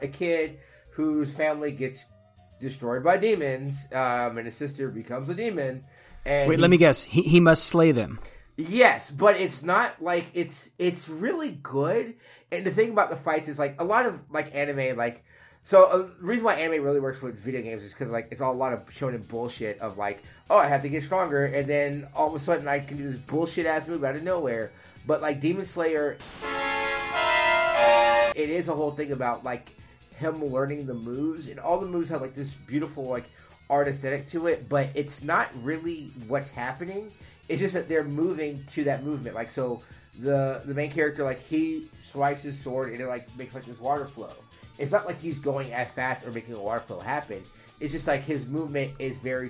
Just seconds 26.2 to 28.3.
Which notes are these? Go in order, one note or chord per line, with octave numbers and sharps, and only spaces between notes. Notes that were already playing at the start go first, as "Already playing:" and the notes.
C#4 F4 A4
D#4 F4 E5 F5 B5
A#3 F4 D5 G#5 A#5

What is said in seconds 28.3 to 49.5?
it is a whole thing about like him learning the moves, and all the moves have like this beautiful like art aesthetic to it, but it's not really what's happening. It's just that they're moving to that movement. Like so, the the main character like he swipes his sword and it like makes like this water flow. It's not like he's going as fast or making a water flow happen. It's just like his movement is very